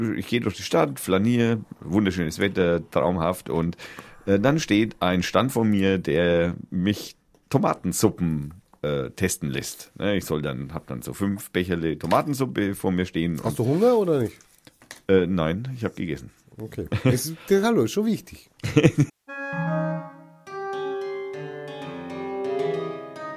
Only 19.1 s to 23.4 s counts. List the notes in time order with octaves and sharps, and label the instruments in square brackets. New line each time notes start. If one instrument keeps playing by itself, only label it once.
[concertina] C#4 G#5
[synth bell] E3
[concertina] C#4 D#4
[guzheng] G4
C#4
C6
D3
C#4
F2
G3
C#3
E3
D#5
D#4